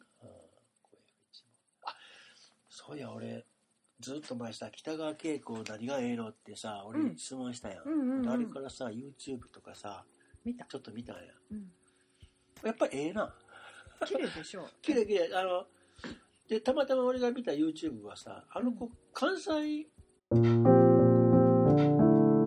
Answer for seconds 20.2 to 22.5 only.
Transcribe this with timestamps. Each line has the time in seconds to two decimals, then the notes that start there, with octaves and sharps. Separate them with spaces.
20.31 A#2
20.65 F3 C4 G4
20.99 A#2
21.32 F3 C4 G4
21.65 D3
21.99 A3 E4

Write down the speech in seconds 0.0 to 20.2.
うん、声フェチも。あ、そういや、俺、ずっと前さ、北川景子何がええのってさ、俺うん質問したやん。うんうんうんあれからさ、YouTube とかさ、見た、ちょっと見たんや。うん、やっぱりええな。綺麗でしょ 綺麗綺麗。あの、で、たまたま俺が見た YouTube はさ、あの子、関西